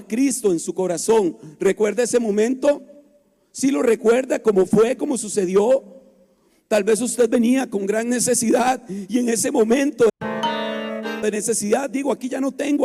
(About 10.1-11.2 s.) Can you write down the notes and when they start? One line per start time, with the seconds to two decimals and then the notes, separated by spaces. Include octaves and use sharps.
10.21 A#2 A3 F#4 A#4 C5 G#5
10.43 A#3 B3 D4 C#5 D#5 E5 A#5
11.03 C4 D4 G#4 A#4 G6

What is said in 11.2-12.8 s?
de necesidad digo, aquí ya no tengo